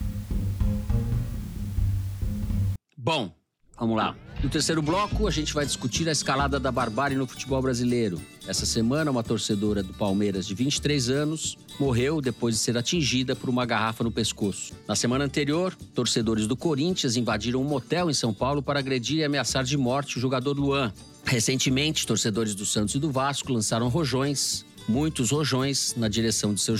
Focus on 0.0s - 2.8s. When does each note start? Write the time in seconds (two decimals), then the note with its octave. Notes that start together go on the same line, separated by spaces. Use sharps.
0.01 G#2
0.31 G2
0.60 G#2
0.89 A#2
1.12 C3
1.34 F2
1.56 G2
1.77 G2
2.22 G#2
2.42 F2
2.50 G2